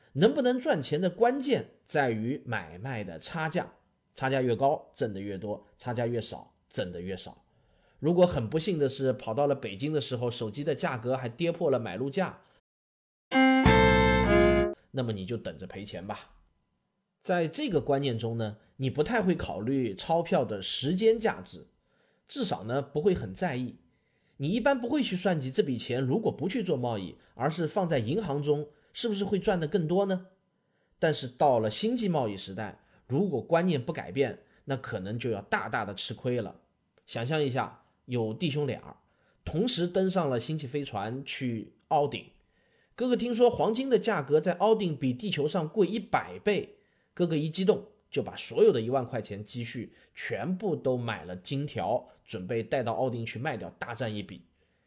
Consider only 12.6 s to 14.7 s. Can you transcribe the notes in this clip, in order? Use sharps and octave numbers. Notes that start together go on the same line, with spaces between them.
C4
B1 A2 A4 C5
G#3 F4